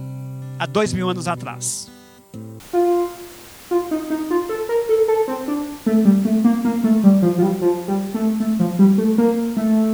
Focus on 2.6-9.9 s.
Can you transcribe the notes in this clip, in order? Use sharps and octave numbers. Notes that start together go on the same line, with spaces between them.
F4
F4
D#4
D#4
F4
A4
A#4
A4
A4
C4
D4
A3
G3
A3
A#3
A#3
A3
G3
F3
F3
G3
F3
G3
A3
A3
F3
G3
A3
A#3
A3